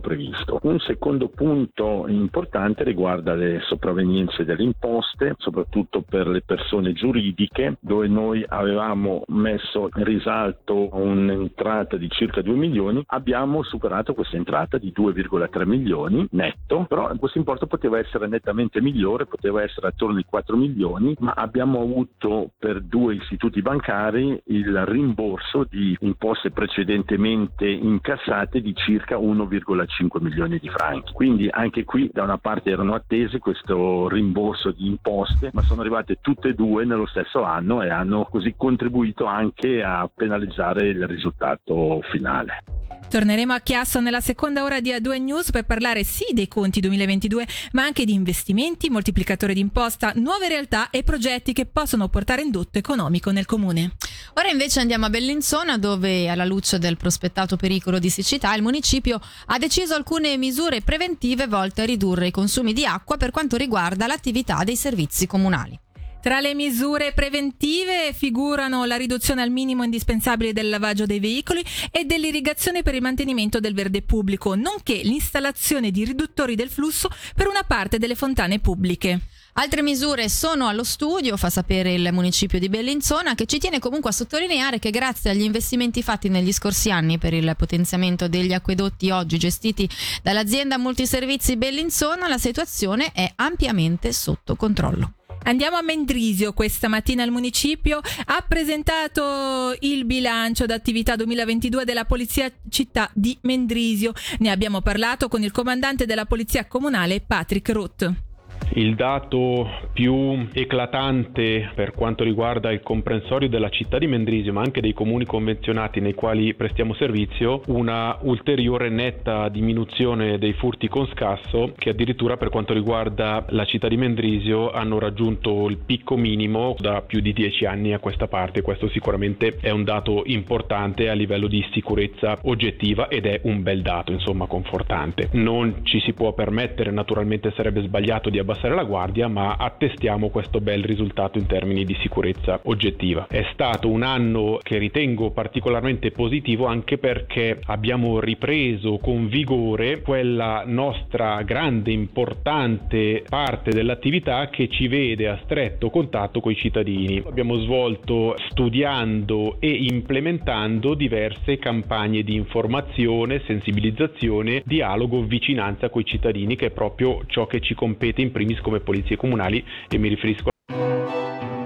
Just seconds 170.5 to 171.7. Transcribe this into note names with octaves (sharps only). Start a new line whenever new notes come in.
C3 D#4 F#4 B4
G4 B4 E5 A5
B2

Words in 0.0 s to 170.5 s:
previsto. Un secondo punto importante riguarda le sopravvenienze delle imposte, soprattutto per le persone giuridiche, dove noi avevamo messo in risalto un un'entrata di circa 2 milioni, abbiamo superato questa entrata di 2,3 milioni netto, però questo importo poteva essere nettamente migliore, poteva essere attorno ai 4 milioni, ma abbiamo avuto per due istituti bancari il rimborso di imposte precedentemente incassate di circa 1,5 milioni di franchi. Quindi anche qui da una parte erano attese questo rimborso di imposte, ma sono arrivate tutte e due nello stesso anno e hanno così contribuito anche a penalizzare il risultato finale. Torneremo a Chiasso nella seconda ora di A2 News per parlare sì dei conti 2022, ma anche di investimenti, moltiplicatore d'imposta, nuove realtà e progetti che possono portare indotto economico nel comune. Ora invece andiamo a Bellinzona dove alla luce del prospettato pericolo di siccità il municipio ha deciso alcune misure preventive volte a ridurre i consumi di acqua per quanto riguarda l'attività dei servizi comunali. Tra le misure preventive figurano la riduzione al minimo indispensabile del lavaggio dei veicoli e dell'irrigazione per il mantenimento del verde pubblico, nonché l'installazione di riduttori del flusso per una parte delle fontane pubbliche. Altre misure sono allo studio, fa sapere il municipio di Bellinzona, che ci tiene comunque a sottolineare che grazie agli investimenti fatti negli scorsi anni per il potenziamento degli acquedotti oggi gestiti dall'azienda multiservizi Bellinzona, la situazione è ampiamente sotto controllo. Andiamo a Mendrisio, questa mattina il municipio ha presentato il bilancio d'attività 2022 della Polizia Città di Mendrisio. Ne abbiamo parlato con il comandante della Polizia Comunale Patrick Ruth. Il dato più eclatante per quanto riguarda il comprensorio della città di Mendrisio, ma anche dei comuni convenzionati nei quali prestiamo servizio, una ulteriore netta diminuzione dei furti con scasso che addirittura per quanto riguarda la città di Mendrisio hanno raggiunto il picco minimo da più di dieci anni a questa parte. Questo sicuramente è un dato importante a livello di sicurezza oggettiva ed è un bel dato, insomma, confortante. Non ci si può permettere, naturalmente sarebbe sbagliato di abbassare abbassare la guardia, ma attestiamo questo bel risultato in termini di sicurezza oggettiva. È stato un anno che ritengo particolarmente positivo anche perché abbiamo ripreso con vigore quella nostra grande, importante parte dell'attività che ci vede a stretto contatto con i cittadini. Abbiamo svolto studiando e implementando diverse campagne di informazione, sensibilizzazione, dialogo, vicinanza con i cittadini, che è proprio ciò che ci compete in primis come polizie comunali e mi riferisco